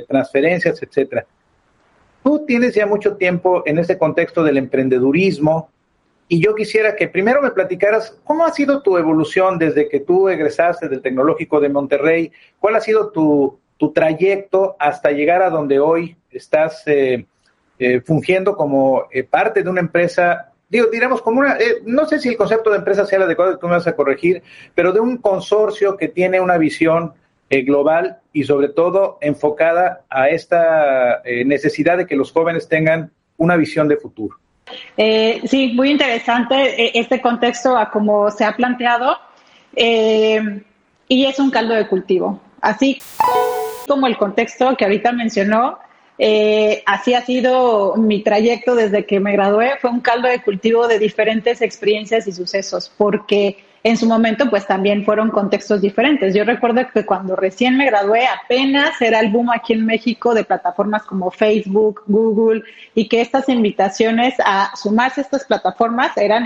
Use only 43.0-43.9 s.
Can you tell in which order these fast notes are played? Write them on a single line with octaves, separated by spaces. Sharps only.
A5 B5 B4 F#5 A4